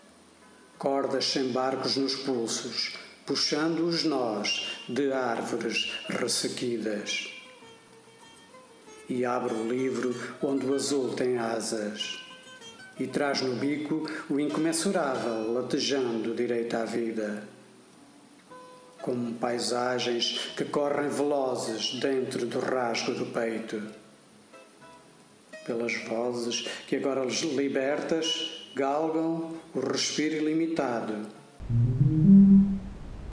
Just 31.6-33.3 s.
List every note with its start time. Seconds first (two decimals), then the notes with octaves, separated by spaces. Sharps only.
31.69 A#2
31.84 C3
31.99 D#3
32.24 G3
32.47 G3